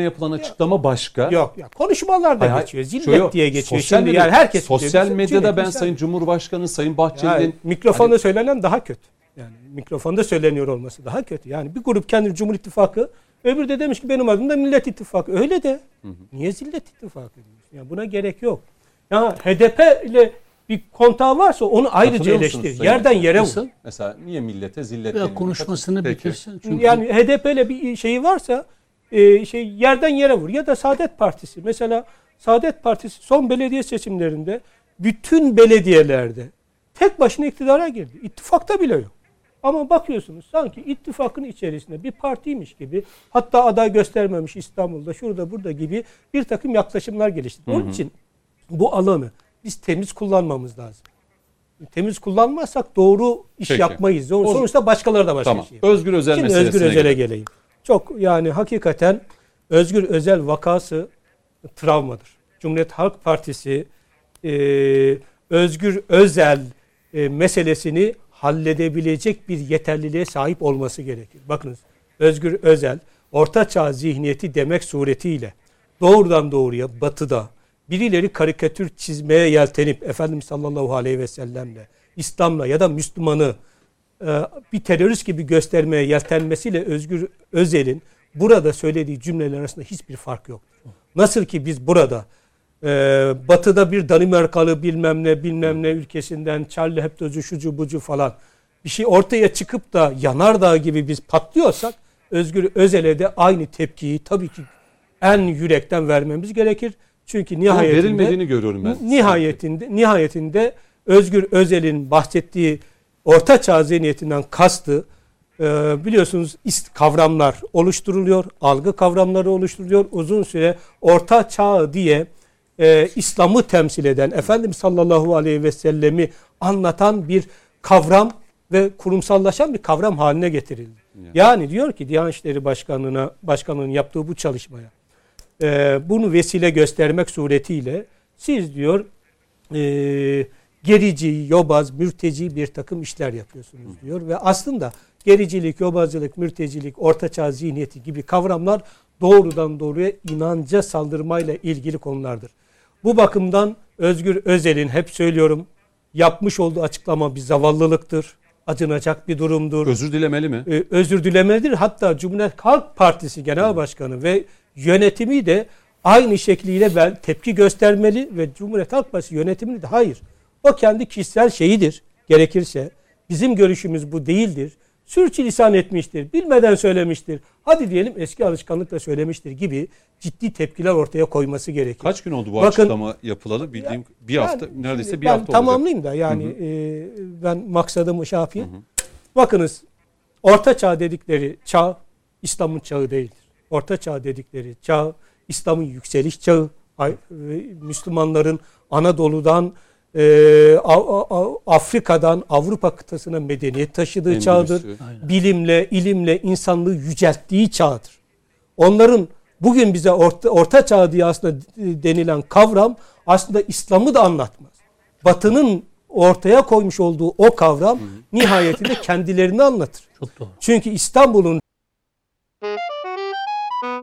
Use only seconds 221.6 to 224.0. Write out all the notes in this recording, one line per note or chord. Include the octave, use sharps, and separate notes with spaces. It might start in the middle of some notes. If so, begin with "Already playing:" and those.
G#3
F5
D5
F#4
G4
G5
G#5
B5
B3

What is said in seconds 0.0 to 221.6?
yapılan açıklama başka. Yok ya konuşmalarda Hayır, geçiyor. Zillet yok. diye geçiyor. Sosyal Şimdi medya- yani herkes Sosyal medyada ben bir Sayın. Cumhurbaşkanı, Sayın Bahçeli'nin Yani mikrofonda Hani- söylenen daha kötü. Yani mikrofonda söyleniyor olması daha kötü. Yani bir grup kendini Cumhur İttifakı, öbürü de demiş ki benim adım da Millet İttifakı. Öyle de. Niye Zillet İttifakı diyorsun? Yani buna gerek yok. Ya HDP ile bir kontağı varsa onu ayrıca eleştir. Sayın Yerden yere vur. Mesela niye millete zillet Ya konuşmasını Peki. bitirsin. Çünkü Yani HDP ile bir şeyi varsa e, şey yerden yere vur. Ya da Saadet Partisi. Mesela Saadet Partisi son belediye seçimlerinde bütün belediyelerde tek başına iktidara girdi. İttifakta bile yok. Ama bakıyorsunuz sanki ittifakın içerisinde bir partiymiş gibi hatta aday göstermemiş İstanbul'da şurada burada gibi bir takım yaklaşımlar gelişti. Onun için bu alanı biz temiz kullanmamız lazım. Temiz kullanmazsak doğru iş Peki. yapmayız. O- Sonuçta başkaları da başka Tamam. şey. Özgür Özel Şimdi Özgür Özel'e gelelim. geleyim. Çok yani hakikaten Özgür Özel vakası travmadır. Cumhuriyet Halk Partisi e, Özgür Özel e, meselesini halledebilecek bir yeterliliğe sahip olması gerekir. Bakınız Özgür Özel orta çağ zihniyeti demek suretiyle doğrudan doğruya batıda birileri karikatür çizmeye yeltenip Efendimiz sallallahu aleyhi ve sellemle İslam'la ya da Müslümanı e, bir terörist gibi göstermeye yeltenmesiyle Özgür Özel'in burada söylediği cümleler arasında hiçbir fark yok. Nasıl ki biz burada e, batıda bir Danimarkalı bilmem ne bilmem ne ülkesinden Charlie Hebdo'cu şucu bucu falan bir şey ortaya çıkıp da yanardağ gibi biz patlıyorsak Özgür Özel'e de aynı tepkiyi tabii ki en yürekten vermemiz gerekir. Çünkü nihayetinde verilmediğini görüyorum ben. Nihayetinde nihayetinde Özgür Özel'in bahsettiği orta çağ zihniyetinden kastı e, biliyorsunuz ist- kavramlar oluşturuluyor, algı kavramları oluşturuluyor. Uzun süre orta çağ diye e, İslam'ı temsil eden, Efendimiz sallallahu aleyhi ve sellemi anlatan bir kavram ve kurumsallaşan bir kavram haline getirildi. Yani diyor ki Diyanet İşleri Başkanlığı'na, Başkanlığı'nın yaptığı bu çalışmaya e, bunu vesile göstermek suretiyle siz diyor e, gerici, yobaz, mürteci bir takım işler yapıyorsunuz diyor. Ve aslında gericilik, yobazcılık, mürtecilik, ortaçağ zihniyeti gibi kavramlar doğrudan doğruya inanca saldırmayla ilgili konulardır. Bu bakımdan Özgür Özel'in hep söylüyorum yapmış olduğu açıklama bir zavallılıktır. Acınacak bir durumdur Özür dilemeli mi? e, özür dilemelidir. Hatta Cumhuriyet Halk Partisi Genel Başkanı ve yönetimi de aynı şekliyle ben tepki göstermeli ve Cumhuriyet Halk Partisi yönetimini de hayır. O kendi kişisel şeyidir gerekirse. Bizim görüşümüz bu değildir. sürçülisan etmiştir, bilmeden söylemiştir. Hadi diyelim eski alışkanlıkla söylemiştir gibi ciddi tepkiler ortaya koyması gerekir. Kaç gün oldu bu Bakın- açıklama yapılalı? Bildiğim bir hafta Yani neredeyse bir ben hafta olacak. tamamlayayım da yani e, ben maksadımı şey yapayım. Bakınız Orta Çağ dedikleri çağ İslam'ın çağı değildir. Orta Çağ dedikleri çağ İslam'ın yükseliş çağı. Ve Müslümanların Anadolu'dan e, Afrika'dan Avrupa kıtasına medeniyet taşıdığı Endülüs'ü. çağdır. Aynen. Bilimle, ilimle insanlığı yücelttiği çağdır. Onların bugün bize orta, orta çağ diye aslında denilen kavram aslında İslam'ı da anlatmaz. Batı'nın ortaya koymuş olduğu o kavram nihayetinde kendilerini anlatır. Çok doğru. Çünkü İstanbul'un